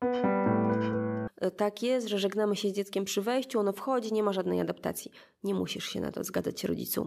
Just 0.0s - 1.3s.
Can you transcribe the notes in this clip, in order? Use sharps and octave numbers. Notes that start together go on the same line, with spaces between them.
B3
G3
A2
B4
B4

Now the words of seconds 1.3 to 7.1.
tak jest, że żegnamy się z dzieckiem przy wejściu, ono wchodzi, nie ma żadnej adaptacji. Nie musisz się na to zgadzać rodzicu.